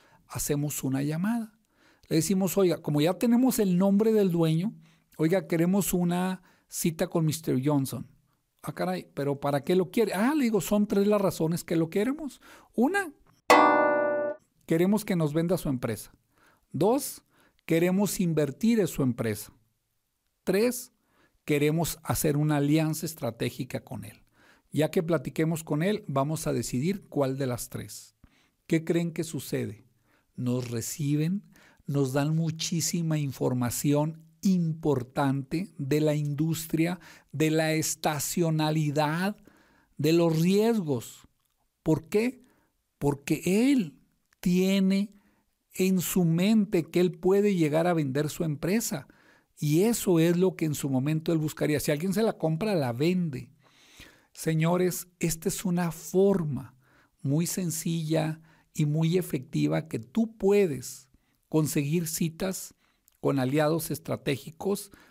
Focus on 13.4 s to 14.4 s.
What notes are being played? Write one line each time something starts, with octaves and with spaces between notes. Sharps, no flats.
B2 D#3 A#3 D4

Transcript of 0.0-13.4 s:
Hacemos una llamada. Le decimos, oiga, como ya tenemos el nombre del dueño, oiga, queremos una cita con Mr. Johnson. Ah, caray, pero ¿para qué lo quiere? Ah, le digo, son tres las razones que lo queremos. Una,